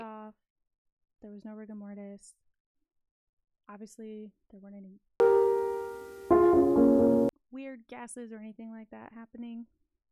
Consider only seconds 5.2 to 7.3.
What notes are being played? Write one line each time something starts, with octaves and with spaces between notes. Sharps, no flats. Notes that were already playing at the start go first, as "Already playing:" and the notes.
Already playing: G4 A#4
F4 G#4
C#4 F4
A#3 C#4
A#3 C#4